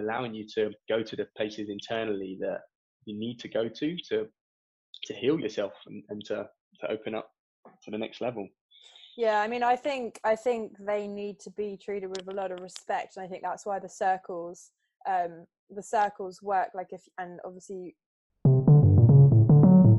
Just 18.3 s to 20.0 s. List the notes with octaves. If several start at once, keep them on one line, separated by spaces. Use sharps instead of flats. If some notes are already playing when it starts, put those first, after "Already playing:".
C3
D3
G2
A#2
C#3
A2
D3
F#3
A2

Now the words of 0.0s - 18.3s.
allowing you to go to the places internally that you need to go to to to heal yourself and, and to to open up to the next level. Yeah i mean i think i think they need to be treated with a lot of respect and i think that's why the circles um the circles work like if and obviously